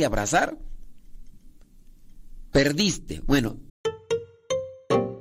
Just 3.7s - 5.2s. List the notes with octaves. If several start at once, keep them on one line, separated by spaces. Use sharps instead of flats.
A4
A#4
C5
B1 A#2 G3 C4 C#5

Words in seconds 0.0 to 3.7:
y abrazar. Perdiste, bueno,